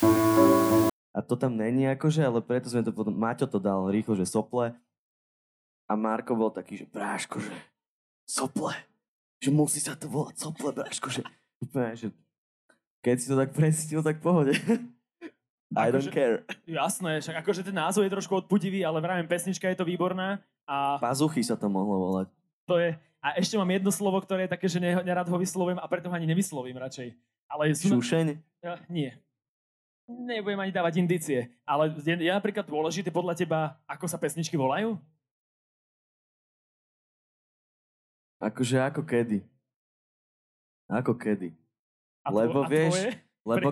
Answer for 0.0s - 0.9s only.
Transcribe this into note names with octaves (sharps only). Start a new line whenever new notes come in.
A2
G3 C#4 E4
A2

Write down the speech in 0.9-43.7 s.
A to tam není akože, ale preto sme to potom, Maťo to dal rýchlo, že sople. A Marko bol taký, že práško, že sople že musí sa to volať sople, bráško, že úplne, že keď si to tak prestil, tak pohode. I don't akože, care. Jasné, však akože ten názov je trošku odpudivý, ale vravím, pesnička je to výborná. A... Pazuchy sa to mohlo volať. To je, a ešte mám jedno slovo, ktoré je také, že nerad ho vyslovujem a preto ho ani nevyslovím radšej. Ale sú... Šušeň? Ja, nie. Nebudem ani dávať indície. Ale je, je napríklad dôležité podľa teba, ako sa pesničky volajú? Akože ako kedy. Ako kedy. A to, lebo a vieš, tvoje? lebo